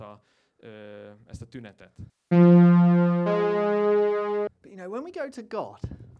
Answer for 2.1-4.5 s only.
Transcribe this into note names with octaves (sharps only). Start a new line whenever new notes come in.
F3
G#3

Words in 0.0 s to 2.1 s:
a, ö, ezt a tünetet.